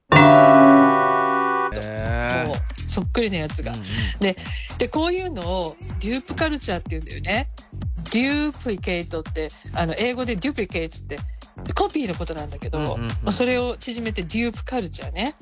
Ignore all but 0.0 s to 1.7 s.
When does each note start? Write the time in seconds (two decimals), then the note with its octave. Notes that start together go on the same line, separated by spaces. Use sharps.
0.12 D3 C#4 D4 F#4 G4 B4 E5 F5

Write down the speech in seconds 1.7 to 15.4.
へーもう、そっくりなやつが。うんうんで、で、こういうのをデュープカルチャーって言うんだよね。デュープリケートって、あの、英語でデュプリケートって、コピーのことなんだけど、うんうんうんまあそれを縮めてデュープカルチャーね。